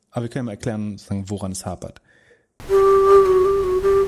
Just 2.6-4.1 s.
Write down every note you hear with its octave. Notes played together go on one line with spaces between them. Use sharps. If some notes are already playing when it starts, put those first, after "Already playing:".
G4
F#4
G4
F#4
G4